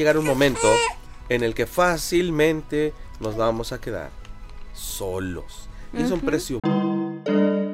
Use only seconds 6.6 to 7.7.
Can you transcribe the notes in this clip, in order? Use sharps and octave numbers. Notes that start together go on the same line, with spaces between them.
D3 G3 E4 B4
G3 D4 A4 D5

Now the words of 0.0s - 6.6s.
llegar un momento en el que fácilmente nos vamos a quedar solos. Y es un precio